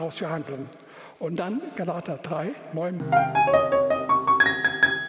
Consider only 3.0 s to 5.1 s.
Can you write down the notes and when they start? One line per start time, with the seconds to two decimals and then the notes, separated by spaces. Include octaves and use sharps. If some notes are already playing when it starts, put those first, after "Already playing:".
Already playing: C2 C3 D#3
3.12 F5
3.16 G5
3.35 G#5
3.47 C#5
3.54 D#5
3.72 C#5
3.90 D#5
4.09 C#6
4.27 C#6
4.40 G#6
4.46 A#6
4.64 G#6
4.83 G#6